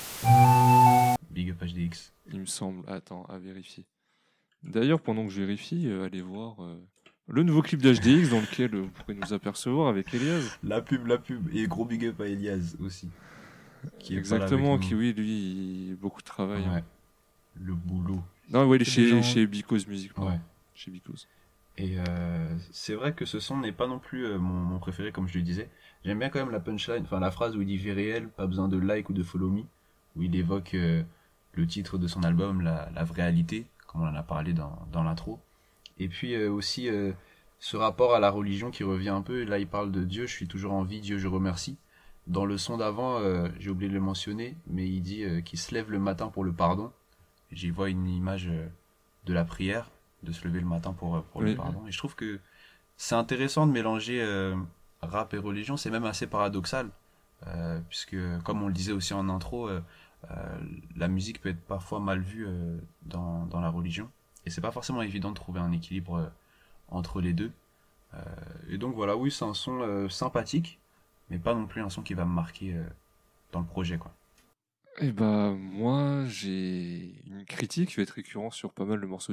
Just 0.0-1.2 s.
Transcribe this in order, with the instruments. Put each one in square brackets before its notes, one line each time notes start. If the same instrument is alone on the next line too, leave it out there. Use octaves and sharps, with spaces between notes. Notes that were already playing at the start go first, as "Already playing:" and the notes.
[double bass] B2 [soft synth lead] G5
[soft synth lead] A5
A5
F#5